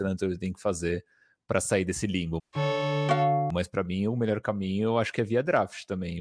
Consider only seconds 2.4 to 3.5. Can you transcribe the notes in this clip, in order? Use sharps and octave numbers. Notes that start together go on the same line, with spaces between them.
D3 A4 C#5
F#4 F5